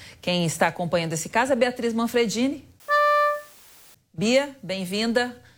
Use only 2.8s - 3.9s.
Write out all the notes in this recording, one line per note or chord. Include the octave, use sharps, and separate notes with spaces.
D5